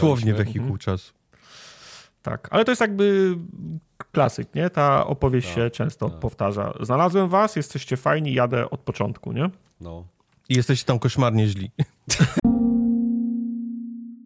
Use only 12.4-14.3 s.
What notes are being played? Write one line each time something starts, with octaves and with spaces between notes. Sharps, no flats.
A#3 C4